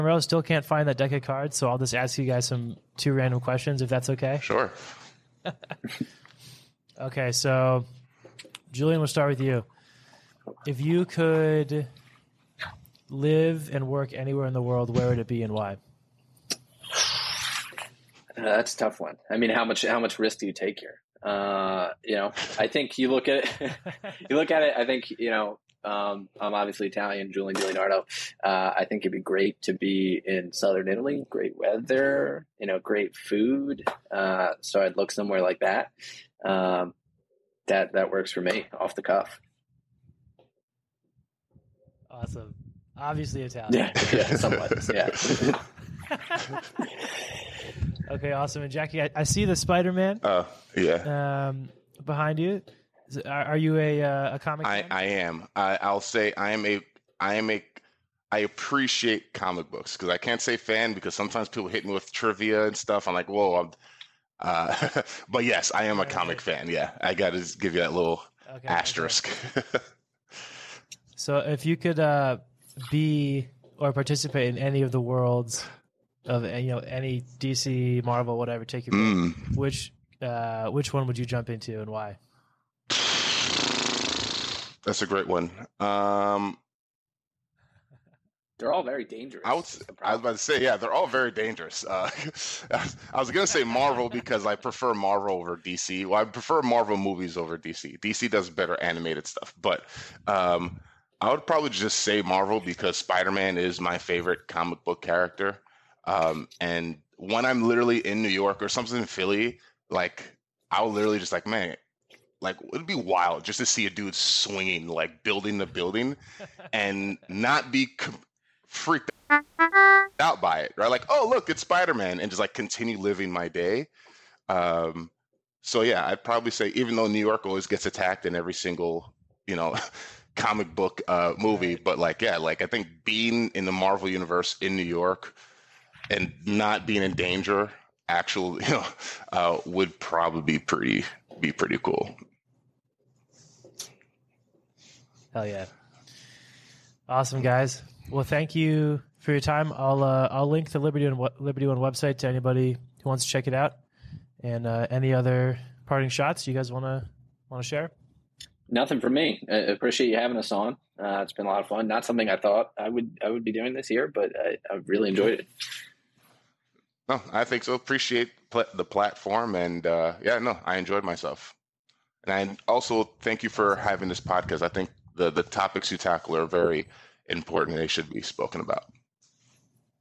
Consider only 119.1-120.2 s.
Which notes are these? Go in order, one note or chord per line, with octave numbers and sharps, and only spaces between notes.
D4
E4
G4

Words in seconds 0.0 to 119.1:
row. Still can't find that deck of cards, so I'll just ask you guys some two random questions if that's okay. Sure. okay, so Julian, we'll start with you. If you could live and work anywhere in the world, where would it be and why? Uh, that's a tough one. I mean, how much how much risk do you take here? Uh, you know, I think you look at it, you look at it. I think you know um, I'm obviously Italian, Julian DiLeonardo. Uh, I think it'd be great to be in southern Italy. Great weather, you know, great food. Uh, so I'd look somewhere like that. Um, that that works for me off the cuff. Awesome. Obviously Italian. Yeah, yeah somewhat. yeah. okay, awesome. And Jackie, I, I see the Spider Man. Oh, yeah. Um, behind you. Are you a uh, a comic? I, I am. I, I'll say I am a. I am a. I appreciate comic books because I can't say fan because sometimes people hit me with trivia and stuff. I'm like, whoa. I'm, uh, but yes, I am a comic fan. Yeah, I got to give you that little okay, asterisk. Okay. so, if you could uh, be or participate in any of the worlds of you know any DC, Marvel, whatever, take your pick. Mm. Which uh, which one would you jump into and why? That's a great one. Um, they're all very dangerous. I, was, I was about to say, yeah, they're all very dangerous. Uh, I was going to say Marvel because I prefer Marvel over DC. Well, I prefer Marvel movies over DC. DC does better animated stuff, but um, I would probably just say Marvel because Spider Man is my favorite comic book character. Um, and when I'm literally in New York or something in Philly, like I'll literally just like, man, like it'd be wild just to see a dude swinging like building the building and not be com- freaked